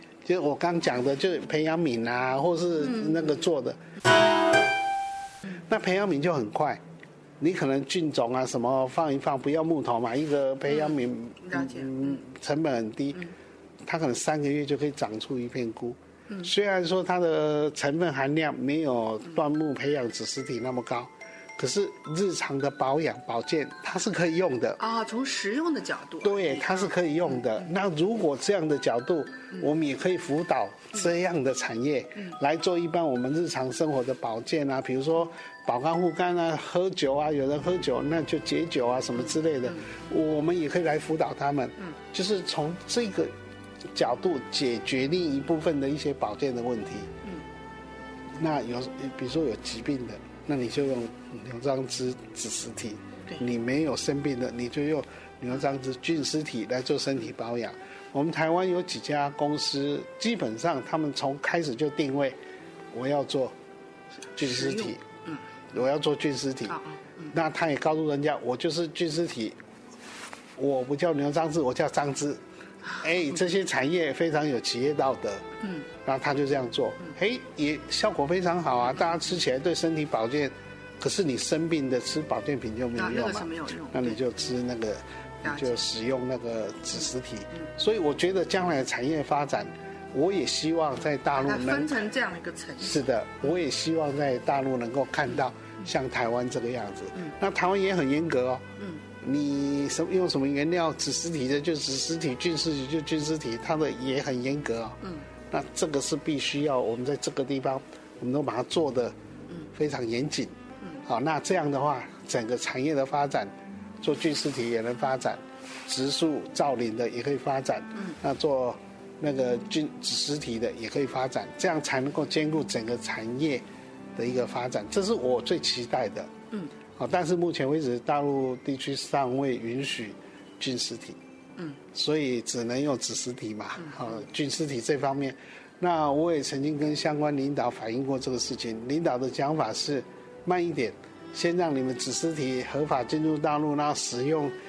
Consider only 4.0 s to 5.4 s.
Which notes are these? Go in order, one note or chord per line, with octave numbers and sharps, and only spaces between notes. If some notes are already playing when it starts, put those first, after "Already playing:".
G#3 D#4 E4 F#4
G5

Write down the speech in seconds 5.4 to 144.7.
那培养皿就很快，你可能菌种啊什么放一放，不要木头嘛，一个培养皿，嗯，成本很低，它可能三个月就可以长出一片菇。虽然说它的成分含量没有椴木培养子实体那么高，可是日常的保养保健它是可以用的啊。从实用的角度，对，它是可以用的。那如果这样的角度，我们也可以辅导这样的产业来做一般我们日常生活的保健啊，比如说保肝护肝啊，喝酒啊，有人喝酒那就解酒啊什么之类的，我们也可以来辅导他们。嗯，就是从这个。角度解决另一部分的一些保健的问题。嗯，那有比如说有疾病的，那你就用牛樟芝子实体；你没有生病的，你就用牛樟芝菌丝体来做身体保养。我们台湾有几家公司，基本上他们从开始就定位我要做菌丝体。嗯，我要做菌丝体。那他也告诉人家，我就是菌丝体，我不叫牛樟芝，我叫樟芝。哎，这些产业非常有企业道德。嗯，然后他就这样做，哎，也效果非常好啊！大家吃起来对身体保健，可是你生病的吃保健品就没有用嘛？没有用。那你就吃那个，就使用那个子实体。所以我觉得将来产业发展，我也希望在大陆能分成这样一个层。是的，我也希望在大陆能够看到像台湾这个样子。嗯，那台湾也很严格哦。嗯。你什么用什么原料？子实体的就子实体，菌丝体就菌丝体，它的也很严格啊。嗯，那这个是必须要我们在这个地方，我们都把它做的非常严谨。嗯，好，那这样的话，整个产业的发展，做菌丝体也能发展，植树造林的也可以发展。嗯，那做那个菌子实体的也可以发展，这样才能够兼顾整个产业的一个发展，这是我最期待的。嗯。好，但是目前为止，大陆地区尚未允许菌尸体，嗯，所以只能用子实体嘛。好，菌尸体这方面，那我也曾经跟相关领导反映过这个事情。领导的讲法是，慢一点，先让你们子实体合法进入大陆，然后使用